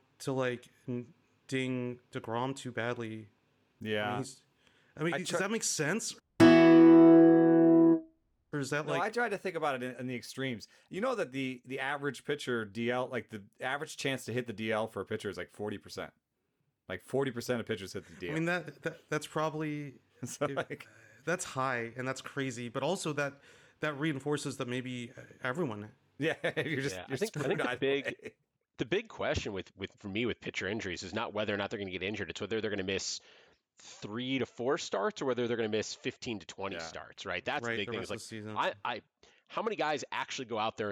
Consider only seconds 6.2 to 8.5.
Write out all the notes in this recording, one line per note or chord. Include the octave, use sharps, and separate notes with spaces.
E3 B3 E4 F#4